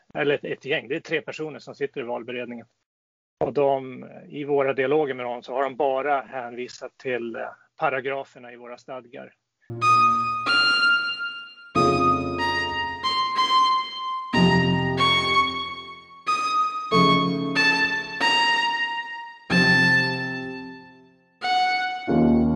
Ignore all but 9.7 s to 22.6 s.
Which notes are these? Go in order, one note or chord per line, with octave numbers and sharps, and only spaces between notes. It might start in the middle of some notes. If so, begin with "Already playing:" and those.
Already playing: A#2 F4
D#6
F6
F2 C#3 A3 C#4 F4 D#6
A#5
C6
C6
F2 C3 F3 A#5
C#6
D#6
C#3 F3 A3 D#4 C#6
A5
A#5
C3 F3 C4 A5
F#5
D#2 D#3 A#3 C#4 F4